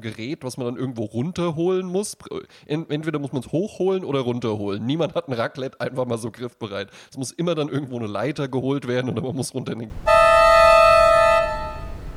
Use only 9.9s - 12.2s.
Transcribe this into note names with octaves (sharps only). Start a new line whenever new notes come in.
D#5 E5 A5